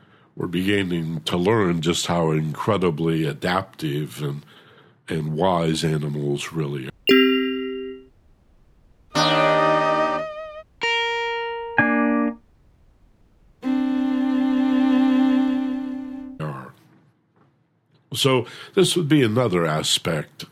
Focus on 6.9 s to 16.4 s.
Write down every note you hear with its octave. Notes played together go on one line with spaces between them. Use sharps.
C4 G4 F7
D#2 D4 D#4 G4 D#5
A#4
A#3 D4 G#5
C4 D4